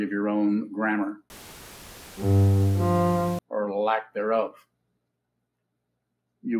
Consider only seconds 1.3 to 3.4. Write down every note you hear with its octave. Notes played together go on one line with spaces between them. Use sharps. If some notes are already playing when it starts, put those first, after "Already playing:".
G2
F3